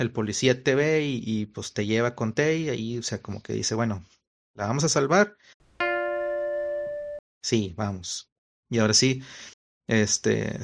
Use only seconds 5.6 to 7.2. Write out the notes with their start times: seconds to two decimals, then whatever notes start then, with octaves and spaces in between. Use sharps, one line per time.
5.80 F4 D5